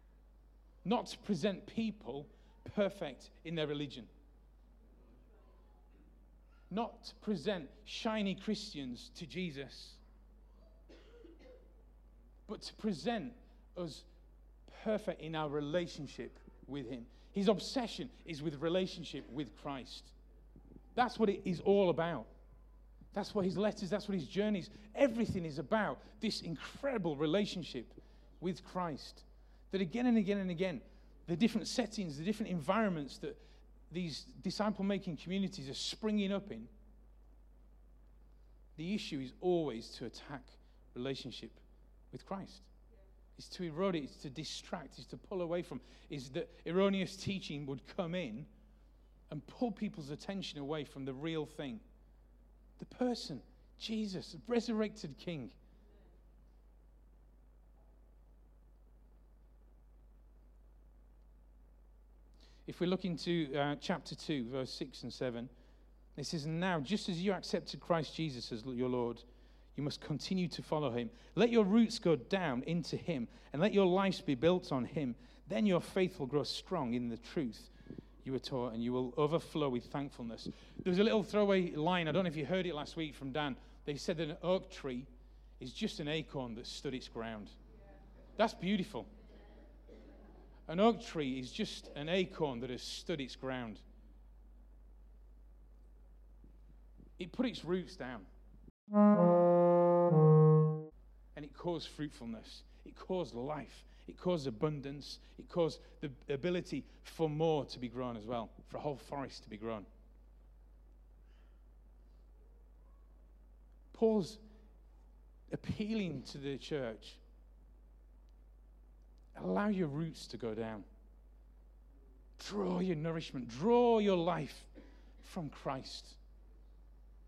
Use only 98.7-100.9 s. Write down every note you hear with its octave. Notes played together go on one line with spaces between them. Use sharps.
G#3
F3
D#3